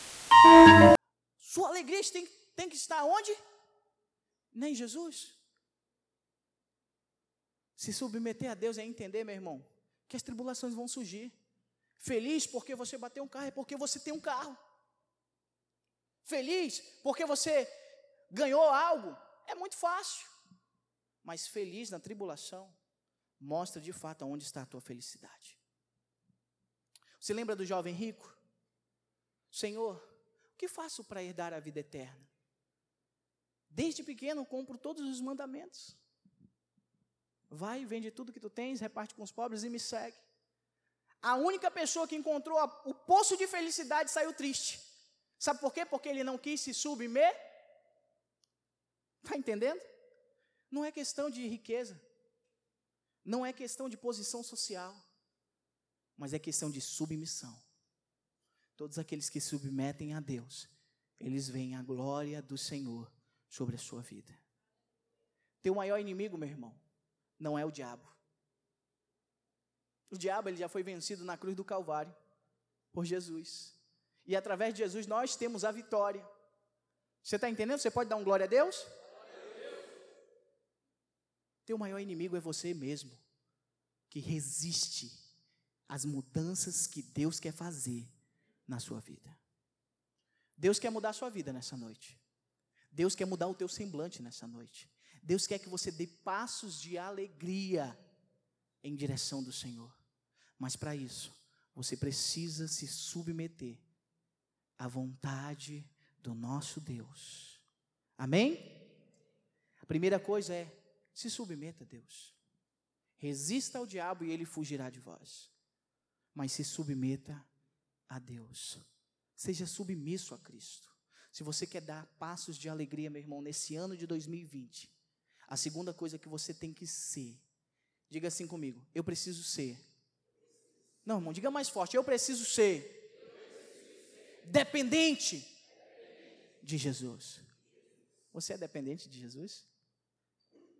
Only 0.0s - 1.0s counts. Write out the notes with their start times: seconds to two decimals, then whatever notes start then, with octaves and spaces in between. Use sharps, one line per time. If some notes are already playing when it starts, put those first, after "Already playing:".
0.31 A#5 C6
0.44 E4
0.66 G2 G#3 D#4 G#6 F7
0.81 D5 F5 B5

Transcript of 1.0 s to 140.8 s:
sua alegria tem, tem que estar onde? Nem Jesus. Se submeter a Deus é entender, meu irmão, que as tribulações vão surgir. Feliz porque você bateu um carro, é porque você tem um carro. Feliz porque você ganhou algo, é muito fácil. Mas feliz na tribulação, mostra de fato onde está a tua felicidade. Você lembra do jovem rico? Senhor, o que faço para herdar a vida eterna? Desde pequeno compro todos os mandamentos. Vai, vende tudo que tu tens, reparte com os pobres e me segue. A única pessoa que encontrou o poço de felicidade saiu triste. Sabe por quê? Porque ele não quis se submeter. Está entendendo? Não é questão de riqueza, não é questão de posição social, mas é questão de submissão. Todos aqueles que submetem a Deus, eles veem a glória do Senhor sobre a sua vida. Teu maior inimigo, meu irmão, não é o diabo. O diabo ele já foi vencido na cruz do Calvário por Jesus. E através de Jesus nós temos a vitória. Você está entendendo? Você pode dar um glória a Deus? Teu maior inimigo é você mesmo, que resiste às mudanças que Deus quer fazer na sua vida. Deus quer mudar a sua vida nessa noite. Deus quer mudar o teu semblante nessa noite. Deus quer que você dê passos de alegria em direção do Senhor. Mas para isso, você precisa se submeter à vontade do nosso Deus. Amém? A primeira coisa é se submeta a Deus. Resista ao diabo e ele fugirá de vós. Mas se submeta a Deus. Seja submisso a Cristo. Se você quer dar passos de alegria, meu irmão, nesse ano de 2020, a segunda coisa que você tem que ser, diga assim comigo: eu preciso ser. Não, irmão, diga mais forte: eu preciso ser dependente de Jesus. Você é dependente de Jesus?